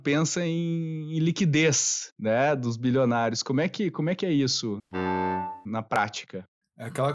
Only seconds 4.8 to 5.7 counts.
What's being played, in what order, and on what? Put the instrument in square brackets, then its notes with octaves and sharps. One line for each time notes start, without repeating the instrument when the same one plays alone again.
[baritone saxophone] F#2 [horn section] D#3 D4 A5